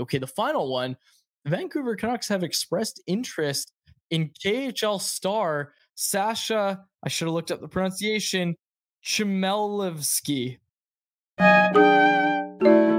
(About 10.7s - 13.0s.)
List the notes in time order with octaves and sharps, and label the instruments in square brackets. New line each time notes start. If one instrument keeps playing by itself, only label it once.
[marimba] F#3 [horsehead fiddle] D#5 G#5
[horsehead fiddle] D4 G5 [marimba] G#4 D#6
[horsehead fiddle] A3 E4 [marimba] F#4 D5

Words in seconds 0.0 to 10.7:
Okay, the final one: Vancouver Canucks have expressed interest in KHL star Sasha, I should have looked up the pronunciation, Chmelevski.